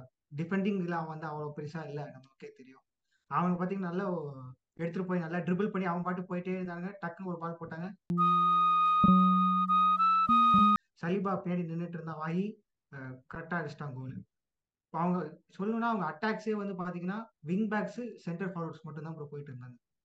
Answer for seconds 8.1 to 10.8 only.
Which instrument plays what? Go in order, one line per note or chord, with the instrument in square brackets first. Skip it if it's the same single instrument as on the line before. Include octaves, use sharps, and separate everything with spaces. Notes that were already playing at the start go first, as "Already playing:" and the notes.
Already playing: [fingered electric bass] F3
[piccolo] D#6
[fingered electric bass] G3
F#3
[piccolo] D#6
E6
[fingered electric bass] A#3 [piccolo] D#6
[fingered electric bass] G3
G#3